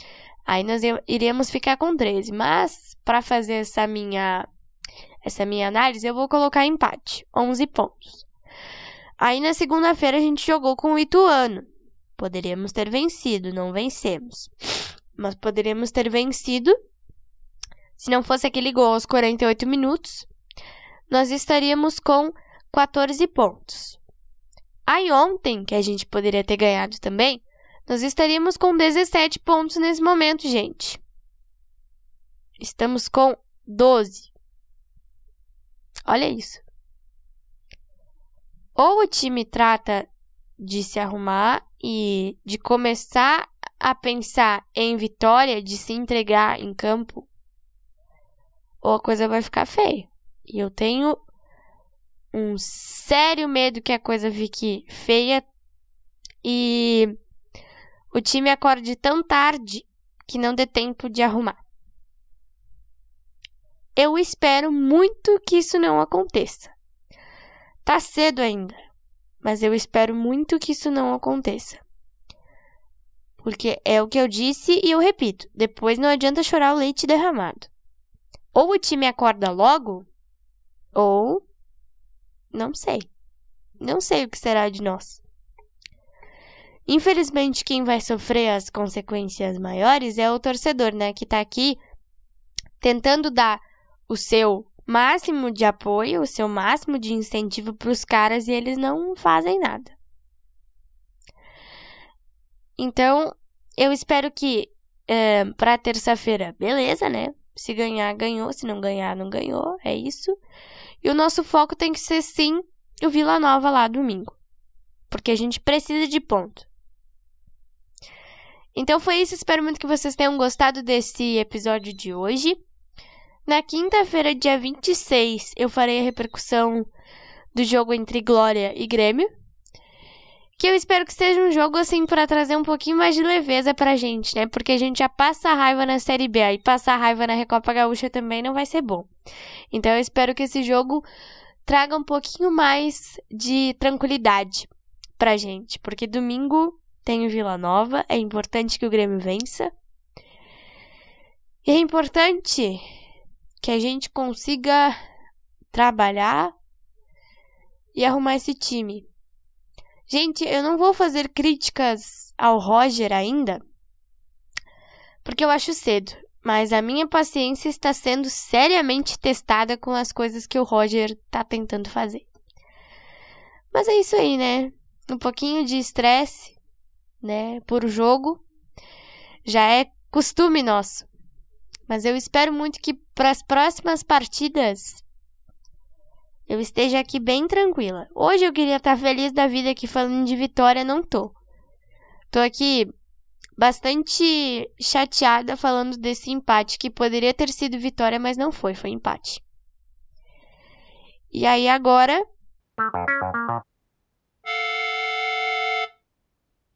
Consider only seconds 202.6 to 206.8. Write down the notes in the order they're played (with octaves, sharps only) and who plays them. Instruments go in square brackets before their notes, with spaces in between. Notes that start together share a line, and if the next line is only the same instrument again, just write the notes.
[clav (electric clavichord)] A3
F2
C#4
F#2
A#3
A#2
[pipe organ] A4 F5 F#5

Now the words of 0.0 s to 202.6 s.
Aí nós iríamos ficar com 13. Mas, para fazer essa minha, essa minha análise, eu vou colocar empate 11 pontos. Aí na segunda-feira a gente jogou com o Ituano. Poderíamos ter vencido, não vencemos. Mas poderíamos ter vencido. Se não fosse aquele gol aos 48 minutos, nós estaríamos com 14 pontos. Aí ontem, que a gente poderia ter ganhado também, nós estaríamos com 17 pontos nesse momento, gente. Estamos com 12. Olha isso. Ou o time trata de se arrumar e de começar a pensar em vitória, de se entregar em campo, ou a coisa vai ficar feia. E eu tenho um sério medo que a coisa fique feia e o time acorde tão tarde que não dê tempo de arrumar. Eu espero muito que isso não aconteça. Tá cedo ainda, mas eu espero muito que isso não aconteça. Porque é o que eu disse e eu repito: depois não adianta chorar o leite derramado. Ou o time acorda logo, ou. Não sei. Não sei o que será de nós. Infelizmente, quem vai sofrer as consequências maiores é o torcedor, né? Que tá aqui tentando dar o seu máximo de apoio, o seu máximo de incentivo para os caras e eles não fazem nada. Então, eu espero que é, para terça-feira, beleza, né? Se ganhar, ganhou. Se não ganhar, não ganhou. É isso. E o nosso foco tem que ser sim o Vila Nova lá domingo. Porque a gente precisa de ponto. Então foi isso. Espero muito que vocês tenham gostado desse episódio de hoje. Na quinta-feira, dia 26, eu farei a repercussão do jogo entre Glória e Grêmio. Que eu espero que seja um jogo assim para trazer um pouquinho mais de leveza pra gente, né? Porque a gente já passa raiva na Série B, aí passar raiva na Recopa Gaúcha também não vai ser bom. Então eu espero que esse jogo traga um pouquinho mais de tranquilidade pra gente, porque domingo tem o Vila Nova, é importante que o Grêmio vença. E é importante que a gente consiga trabalhar e arrumar esse time. Gente, eu não vou fazer críticas ao Roger ainda, porque eu acho cedo, mas a minha paciência está sendo seriamente testada com as coisas que o Roger está tentando fazer. Mas é isso aí, né? Um pouquinho de estresse, né, por jogo já é costume nosso. Mas eu espero muito que para as próximas partidas eu esteja aqui bem tranquila. Hoje eu queria estar feliz da vida aqui falando de vitória, não tô. Tô aqui bastante chateada falando desse empate que poderia ter sido vitória, mas não foi, foi empate. E aí agora,